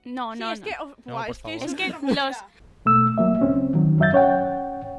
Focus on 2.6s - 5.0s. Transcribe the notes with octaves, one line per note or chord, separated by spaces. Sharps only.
B2 A3 E6
F#3 A#3 E5
C#2 C4 C#4
D#3 F#3
F#2 F#3 E5 F5 G6 A6
C#4 C#5 F#5 G5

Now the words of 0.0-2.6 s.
No, Sí, no, es no. que, oh, No, por es que. Es que los...